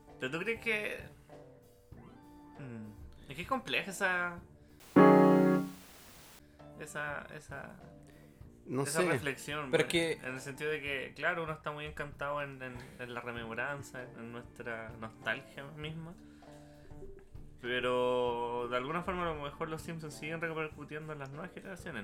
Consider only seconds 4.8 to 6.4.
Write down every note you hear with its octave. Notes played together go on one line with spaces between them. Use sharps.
D#3 F#3 C#4 G#4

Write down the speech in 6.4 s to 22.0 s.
Esa. esa no esa sé. reflexión. Pero En el sentido de que, claro, uno está muy encantado en, en- en la rememoranza, en nuestra nostalgia misma. Pero de alguna forma a lo mejor los Simpsons siguen repercutiendo en las nuevas generaciones.